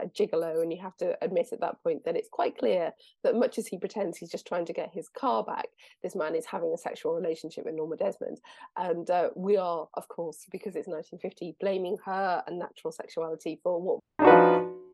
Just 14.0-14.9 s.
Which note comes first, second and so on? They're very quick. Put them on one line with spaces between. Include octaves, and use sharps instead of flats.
D#4 D4 F#4 B4 F3